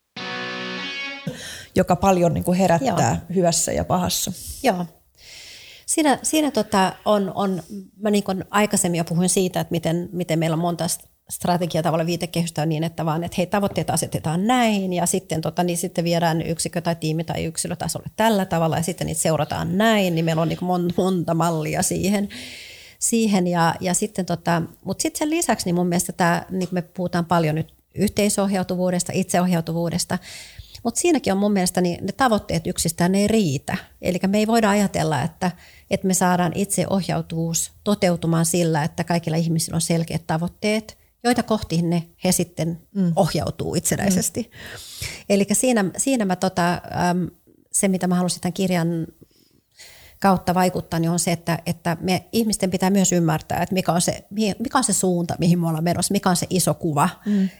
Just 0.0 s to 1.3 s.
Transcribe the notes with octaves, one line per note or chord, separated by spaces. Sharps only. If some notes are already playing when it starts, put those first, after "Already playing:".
F#3 B3
C#4